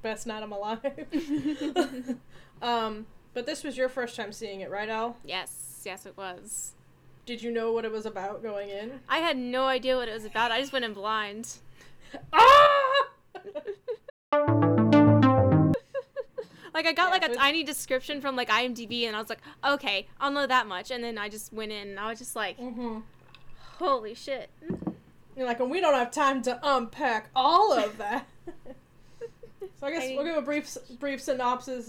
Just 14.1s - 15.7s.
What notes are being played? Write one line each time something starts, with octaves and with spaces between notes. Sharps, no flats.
D4
A2
E3
A3
D4
A2
C4
G2
D#3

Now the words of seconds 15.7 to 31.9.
Like I got Yeah, like a tiny description from like IMDb, and I was like, okay, I'll know that much. And then I just went in, and I was just like, hmm holy shit. You're like, and we don't have time to unpack all of that. so I guess I- we'll give a brief brief synopsis.